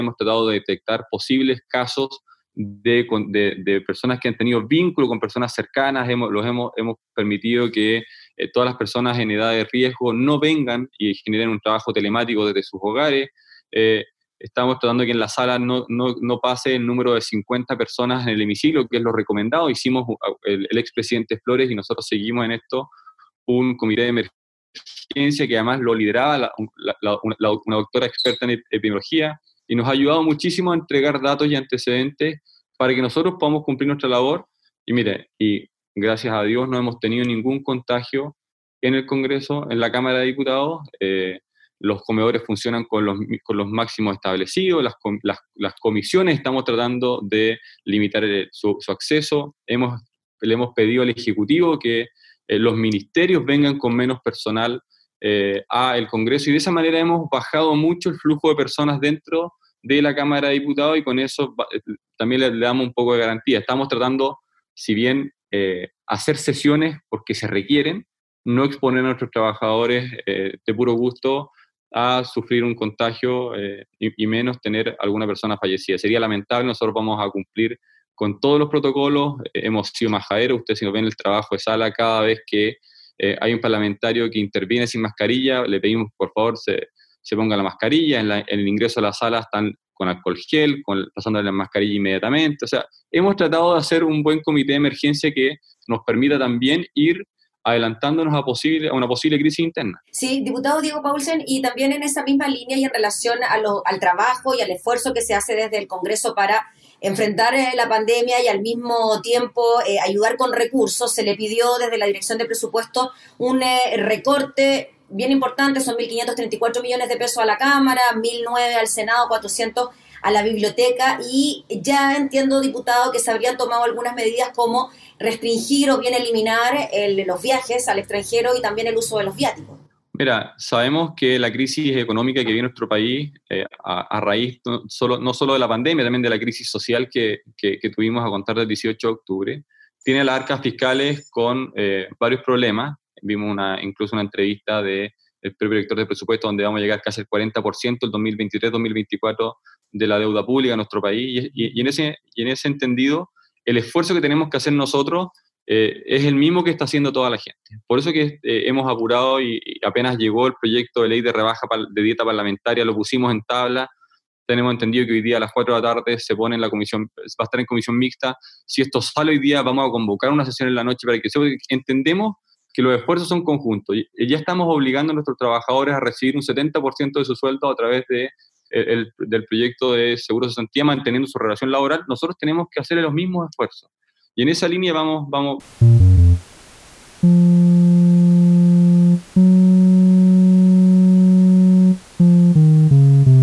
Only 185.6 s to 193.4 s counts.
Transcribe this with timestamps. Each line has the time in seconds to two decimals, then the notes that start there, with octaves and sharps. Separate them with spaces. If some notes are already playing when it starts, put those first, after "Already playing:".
185.81 A#2
186.00 F#2
186.17 F2
187.23 F3
189.36 F#3
192.20 F3
192.55 D#3
192.91 C#3
193.26 C3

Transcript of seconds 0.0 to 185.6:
hemos tratado de detectar posibles casos de, personas que han tenido vínculo con personas cercanas, hemos, los hemos, hemos permitido que eh, todas las personas en edad de riesgo no vengan y generen un trabajo telemático desde sus hogares. Eh, estamos tratando que en la sala no, no, no, pase el número de 50 personas en el hemiciclo, que es lo recomendado. Hicimos el, el expresidente Flores y nosotros seguimos en esto un comité de emergencia que además lo lideraba una, doctora experta en epidemiología y nos ha ayudado muchísimo a entregar datos y antecedentes para que nosotros podamos cumplir nuestra labor. Y mire, y gracias a Dios no hemos tenido ningún contagio en el Congreso, en la Cámara de Diputados. Eh, los comedores funcionan con los, con los máximos establecidos, las, las, comisiones estamos tratando de limitar su, su, acceso. Hemos, le hemos pedido al Ejecutivo que eh, los ministerios vengan con menos personal eh, al Congreso y de esa manera hemos bajado mucho el flujo de personas dentro de la Cámara de Diputados y con eso eh, también le, damos un poco de garantía. Estamos tratando, si bien hacer sesiones porque se requieren, no exponer a nuestros trabajadores de puro gusto a sufrir un contagio y, menos tener alguna persona fallecida. Sería lamentable, nosotros vamos a cumplir con todos los protocolos, eh, hemos sido majaderos, ustedes si nos ven el trabajo de sala, cada vez que eh, hay un parlamentario que interviene sin mascarilla, le pedimos por favor se, se ponga la mascarilla, en, el ingreso a la sala están con alcohol gel, con, pasándole la mascarilla inmediatamente, o sea, hemos tratado de hacer un buen comité de emergencia que nos permita también ir adelantándonos a, posible, a una posible crisis interna. Sí, diputado Diego Paulsen, y también en esa misma línea y en relación a lo, al trabajo y al esfuerzo que se hace desde el Congreso para enfrentar eh, la pandemia y al mismo tiempo eh, ayudar con recursos, se le pidió desde la Dirección de Presupuesto un eh, recorte bien importante, son 1.534 millones de pesos a la Cámara, 1.009 al Senado, 400 a la biblioteca y ya entiendo, diputado, que se habrían tomado algunas medidas como restringir o bien eliminar los viajes al extranjero y también el uso de los viáticos. Mira, sabemos que la crisis económica que vive nuestro país eh, a, raíz no solo, no solo de la pandemia, también de la crisis social que, que, tuvimos a contar del 18 de octubre, tiene las arcas fiscales con eh, varios problemas. Vimos una, incluso una entrevista del de propio director de presupuesto donde vamos a llegar casi al 40% el 2023-2024 de la deuda pública en nuestro país. Y, en ese, y en ese entendido, el esfuerzo que tenemos que hacer nosotros eh, es el mismo que está haciendo toda la gente. Por eso que eh, hemos apurado y, apenas llegó el proyecto de ley de rebaja de dieta parlamentaria, lo pusimos en tabla. Tenemos entendido que hoy día a las 4 de la tarde se pone en la comisión, va a estar en comisión mixta. Si esto sale hoy día, vamos a convocar una sesión en la noche para que entendemos que los esfuerzos son conjuntos. Ya estamos obligando a nuestros trabajadores a recibir un 70% de su sueldo a través de el, del proyecto de seguro de manteniendo su relación laboral, nosotros tenemos que hacer los mismos esfuerzos. Y en esa línea vamos, vamos,